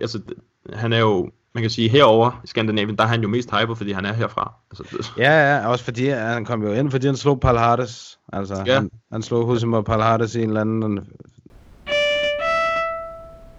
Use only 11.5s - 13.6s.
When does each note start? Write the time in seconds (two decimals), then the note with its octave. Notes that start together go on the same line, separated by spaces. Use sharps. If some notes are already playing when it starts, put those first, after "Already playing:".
11.89 D5
12.41 E5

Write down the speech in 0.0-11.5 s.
Altså, han er jo... man kan sige, herover i Skandinavien, der er han jo mest hypet, fordi han er herfra. Altså, det, Ja, ja, også fordi han kom jo ind, fordi han slog Palhardes. Altså, Ja. ja. han, han slog Husimo Palhardes i en eller anden